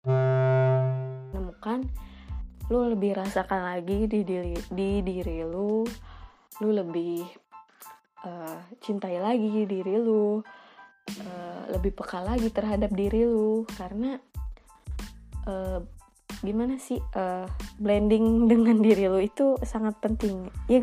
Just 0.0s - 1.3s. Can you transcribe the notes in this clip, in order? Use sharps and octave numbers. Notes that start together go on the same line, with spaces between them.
C3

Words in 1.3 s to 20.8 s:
menemukan lu lebih rasakan lagi di diri di diri lu. Lu lebih uh, cintai lagi diri lu. Uh, lebih peka lagi terhadap diri lu. Karena uh, gimana sih uh, blending dengan diri lu itu sangat penting. Ya